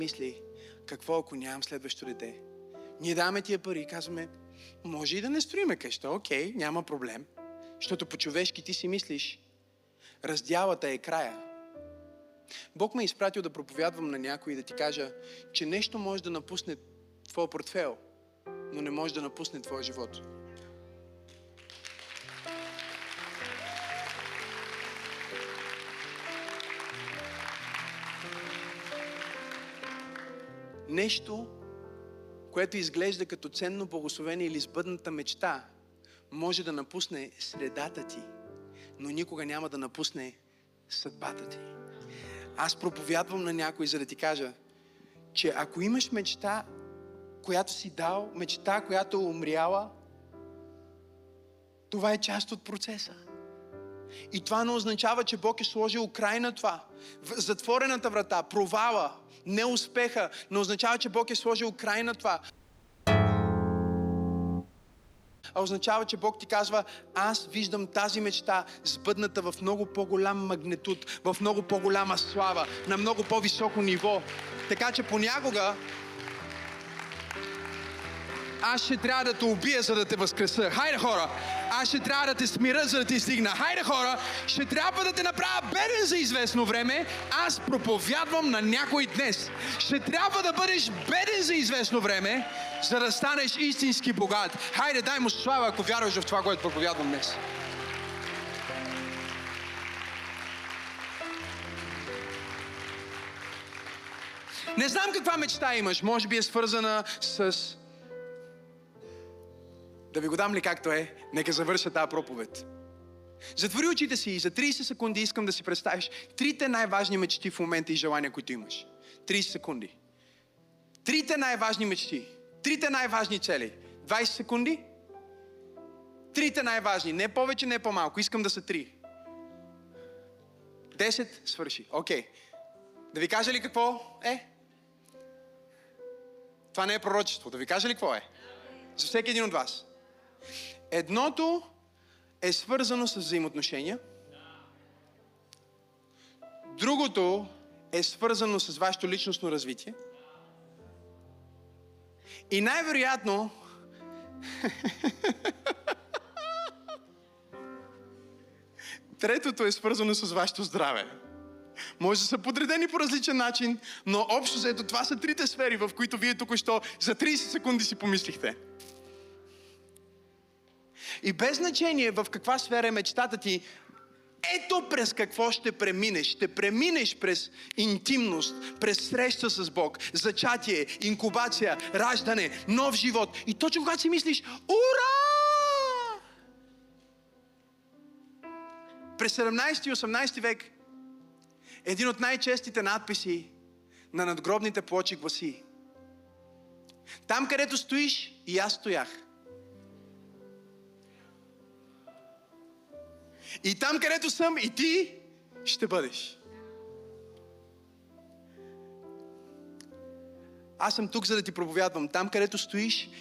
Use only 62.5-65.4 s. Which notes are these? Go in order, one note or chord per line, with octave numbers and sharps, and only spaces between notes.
F2 G#2 E5